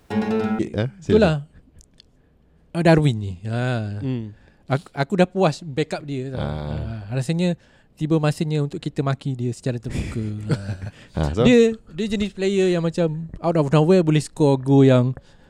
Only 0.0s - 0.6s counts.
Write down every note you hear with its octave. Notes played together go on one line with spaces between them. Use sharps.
A2 G#3
G#3
A3
A2 G#3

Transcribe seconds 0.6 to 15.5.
eh, silakan. Itulah ah, Darwin ni ha. Hmm. aku, aku dah puas backup dia. Ah. Ha. Rasanya Tiba masanya untuk kita maki dia secara terbuka ha, ha. so, Dia dia jenis player yang macam Out of nowhere boleh score goal yang